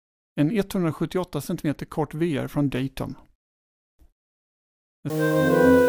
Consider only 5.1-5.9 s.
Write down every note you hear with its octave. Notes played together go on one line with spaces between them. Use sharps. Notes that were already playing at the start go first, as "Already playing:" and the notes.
Already playing: D#3
C5
F2 C5
B4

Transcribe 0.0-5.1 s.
En 178 cm kort VR från Dayton. När